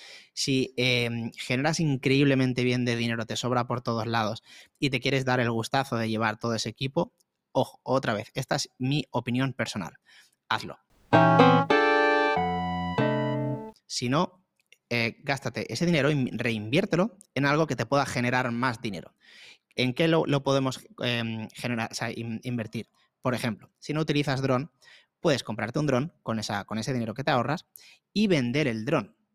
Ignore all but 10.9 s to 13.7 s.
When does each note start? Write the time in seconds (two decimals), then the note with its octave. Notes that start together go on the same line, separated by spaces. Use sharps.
11.13 A#2 E3 C#4 D#4 G4 E5
11.39 B3 C4
11.70 D4 F4 G#4 A4 D5 G5 A5
12.36 F2 F#5 B5
12.98 C3 A3 D4 D#5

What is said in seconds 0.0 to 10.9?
Si em, generas increíblemente bien de dinero, te sobra por todos lados y te quieres dar el gustazo de llevar todo ese equipo, ojo, otra vez, esta es mi opinión personal. Hazlo.